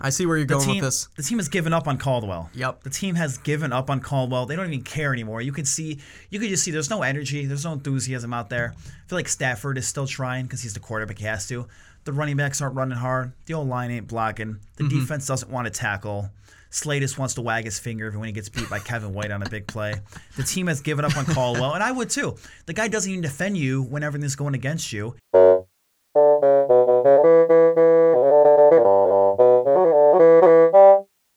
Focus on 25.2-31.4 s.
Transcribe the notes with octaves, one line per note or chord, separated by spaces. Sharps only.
F#2
D3
C#3
B2
B2
C#3
D3
E3
E3
E3
B2
C#3
D3
D3
D3
E3
A#2
G2
F#2
G2
B2
C#3
F#3
E3
D3
F#3
E3
F#3
E3
G3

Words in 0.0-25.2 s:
I see where you're the going team, with this. The team has given up on Caldwell. Yep. The team has given up on Caldwell. They don't even care anymore. You can see, you can just see there's no energy, there's no enthusiasm out there. I feel like Stafford is still trying because he's the quarterback. He has to. The running backs aren't running hard. The old line ain't blocking. The Mm-hmm. defense doesn't want to tackle. Slay just wants to wag his finger when he gets beat by Kevin White on a big play. The team has given up on Caldwell, and I would too. The guy doesn't even defend you when everything's going against you.